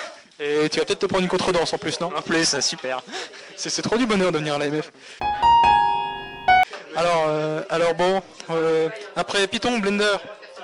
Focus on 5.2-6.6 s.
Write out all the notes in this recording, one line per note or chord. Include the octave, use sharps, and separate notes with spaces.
G#5
A#5
G#5
F#5